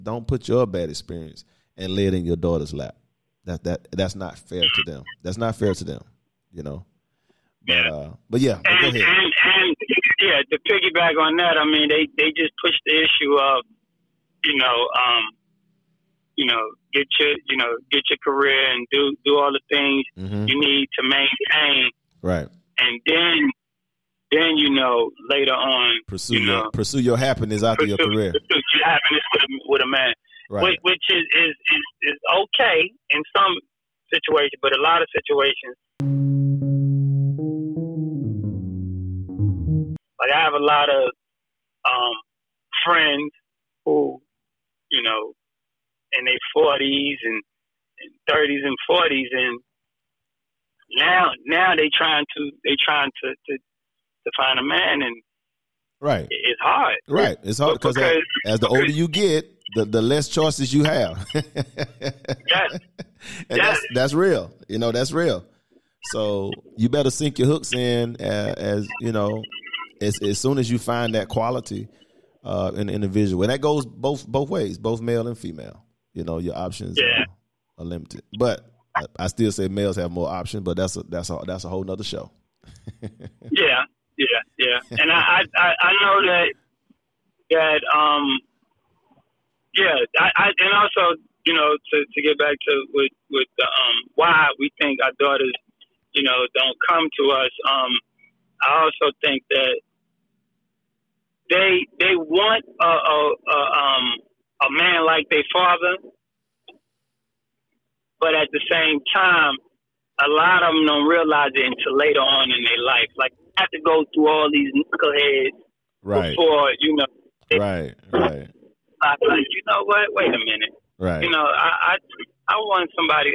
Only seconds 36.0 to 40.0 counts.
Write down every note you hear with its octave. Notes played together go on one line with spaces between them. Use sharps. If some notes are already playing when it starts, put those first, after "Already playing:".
Already playing: C#3
C#3
D#3
E3
D#3
C#3
A2
G#2
G#2
F#2
F#2
G#2
F#2
E2
D#3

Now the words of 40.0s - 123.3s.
like I have a lot of um, friends who, you know, in their forties and thirties and forties, and now now they trying to they trying to to, to find a man and right. it's hard. Right. It's hard because as, as the older you get the, the less choices you have. Yes. And yes. that's that's real. You know that's real. So you better sink your hooks in as, as you know as, as soon as you find that quality uh, in the individual. And that goes both both ways both male and female. You know your options yeah. are, are limited. But I, still say males have more options, but that's a that's a that's a whole nother show. yeah, yeah, yeah, and I, I I know that that um yeah I, I and also you know to to get back to with with the, um why we think our daughters you know don't come to us um I also think that they they want a, a, a um a man like their father but at the same time, a lot of them don't realize it until later on in their life. Like, you have to go through all these knuckleheads right. before, you know, right, right. I like, you know what? Wait a minute. Right. You know, I I, I want somebody.